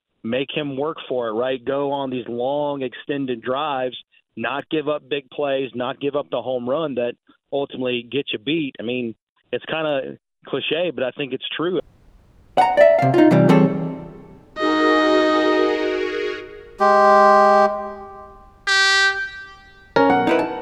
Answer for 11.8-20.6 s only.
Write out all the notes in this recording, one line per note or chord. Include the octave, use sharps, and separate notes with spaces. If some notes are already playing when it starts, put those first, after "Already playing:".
F#5 A#5
D5 E5
C3 F5
D#4 F4
C3 E3 G3
E3 G3 C4 G#4 A4 C#5
D#4 F#4 G#4 A#4 D#5
G#3 G4
G4
C#4 A#4
B1 F#5
D#4 E4 B4
A5